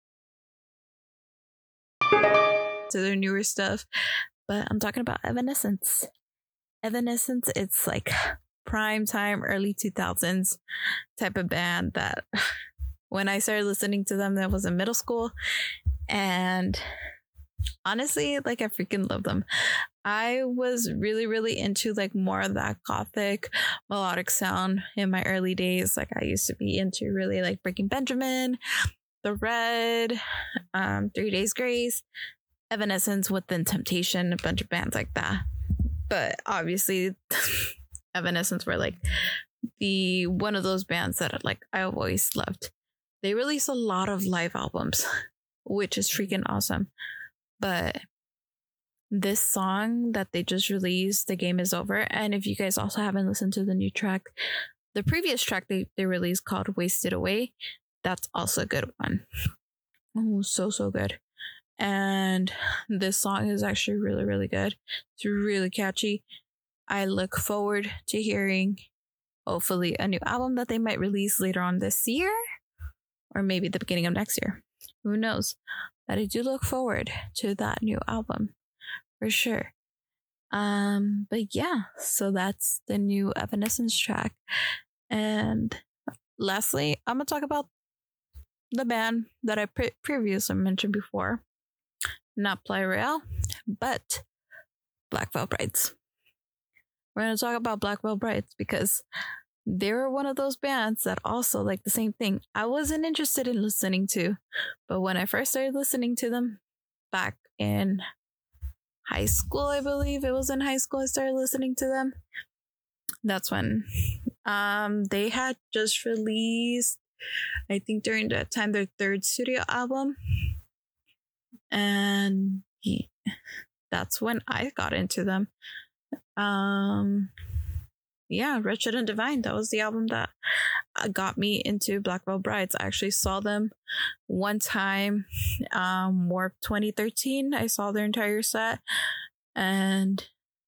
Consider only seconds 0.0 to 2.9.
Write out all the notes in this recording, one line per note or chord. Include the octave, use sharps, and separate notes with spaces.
D6
G#4
D#5
D6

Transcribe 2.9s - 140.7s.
to their newer stuff. But I'm talking about Evanescence. Evanescence, it's like prime time, early 2000s type of band that when I started listening to them, that was in middle school. And honestly, like I freaking love them. I was really, really into like more of that gothic melodic sound in my early days. Like I used to be into really like Breaking Benjamin, The Red, um, Three Days Grace, Evanescence, Within Temptation, a bunch of bands like that. But obviously, Evanescence were like the one of those bands that like I always loved. They release a lot of live albums, which is freaking awesome. But this song that they just released, The Game is Over. And if you guys also haven't listened to the new track, the previous track they, they released called Wasted Away, that's also a good one. Oh, so, so good. And this song is actually really, really good. It's really catchy. I look forward to hearing, hopefully, a new album that they might release later on this year or maybe the beginning of next year. Who knows? But I do look forward to that new album for sure. Um, but yeah, so that's the new Evanescence track. And lastly, I'm gonna talk about the band that I pre- previously mentioned before, not Palaye Royale, but Black Veil Brides. We're gonna talk about Black Veil Brides because they were one of those bands that also like the same thing. I wasn't interested in listening to, but when I first started listening to them back in high school, I believe it was in high school I started listening to them. That's when um they had just released I think during that time their third studio album. And he, that's when I got into them. Um yeah, Wretched and Divine. That was the album that uh, got me into Black Veil Brides. I actually saw them one time, um, Warped 2013. I saw their entire set. And